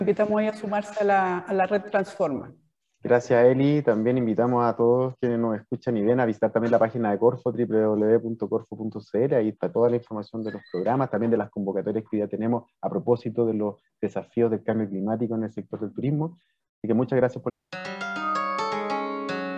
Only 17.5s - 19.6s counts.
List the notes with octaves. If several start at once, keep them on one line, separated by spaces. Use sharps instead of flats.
F#3
G3
F5
D#4
C#5
A4
G#3
C#4
F#3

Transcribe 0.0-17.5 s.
invitamos hoy a sumarse a la, a la red Transforma. Gracias, Eli. También invitamos a todos quienes nos escuchan y ven a visitar también la página de Corfo, www.corfo.cl. Ahí está toda la información de los programas, también de las convocatorias que ya tenemos a propósito de los desafíos del cambio climático en el sector del turismo. Así que muchas gracias por